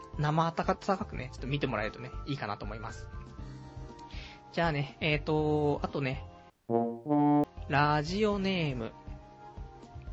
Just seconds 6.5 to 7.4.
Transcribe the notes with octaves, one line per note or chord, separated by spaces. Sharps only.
A#2
D3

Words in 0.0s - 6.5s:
生温かくね、ちょっと見てもらえるとね、いいかなと思います。じゃあね、えーと、あとね、